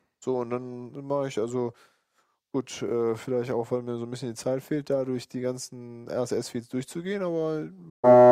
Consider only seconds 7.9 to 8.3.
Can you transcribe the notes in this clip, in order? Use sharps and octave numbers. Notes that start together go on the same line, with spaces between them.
B2